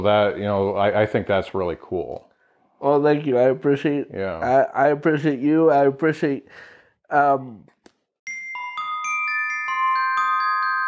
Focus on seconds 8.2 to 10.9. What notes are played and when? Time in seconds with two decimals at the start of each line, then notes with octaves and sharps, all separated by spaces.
8.27 C7
8.55 B5
8.77 D#6
9.04 D7
9.28 A6
9.50 C7
9.68 C6
9.96 G6
10.17 D#6
10.40 G#6
10.63 G6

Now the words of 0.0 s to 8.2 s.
that you know i, I think that's really cool Well, thank you. I appreciate. Yeah. I, I appreciate you. I appreciate um,